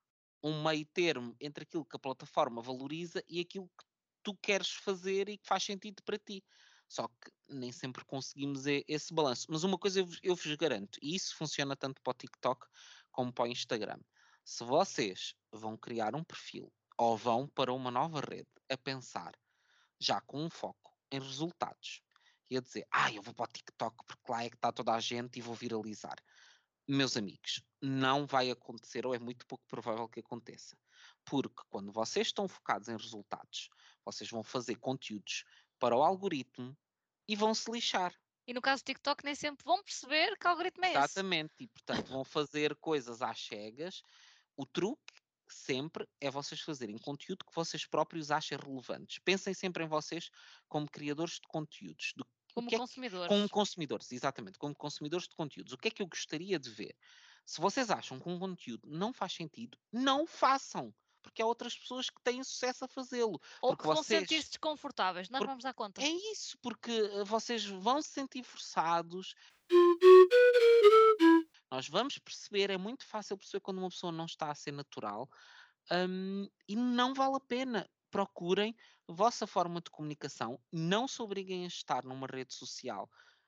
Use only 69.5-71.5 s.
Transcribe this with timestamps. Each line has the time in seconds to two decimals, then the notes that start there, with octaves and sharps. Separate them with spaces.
69.71 F4
70.01 F#4
70.31 B4
70.53 B4
70.59 A#4
70.83 G#4
70.90 A4
71.19 E4